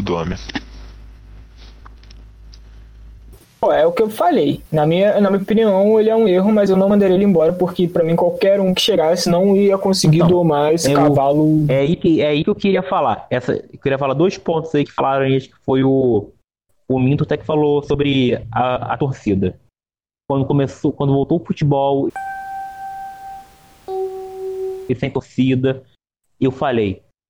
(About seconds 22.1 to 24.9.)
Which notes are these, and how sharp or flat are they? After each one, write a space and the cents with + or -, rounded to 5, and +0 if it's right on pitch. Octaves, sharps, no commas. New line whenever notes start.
G5 -10
F#4 +45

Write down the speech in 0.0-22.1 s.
Dome? É o que eu falei. Na minha, na minha opinião, ele é um erro, mas eu não mandaria ele embora, porque para mim qualquer um que chegasse não ia conseguir então, domar esse eu, cavalo. É aí, que, é aí que eu queria falar. Essa, eu queria falar dois pontos aí que falaram aí, que foi o. O Minto até que falou sobre a, a torcida. Quando começou, quando voltou o futebol